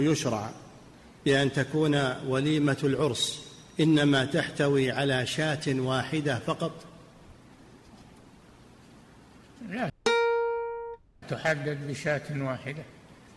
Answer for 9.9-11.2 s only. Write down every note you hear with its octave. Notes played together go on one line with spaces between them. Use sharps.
A#4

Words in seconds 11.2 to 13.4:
تحدد بشاة واحدة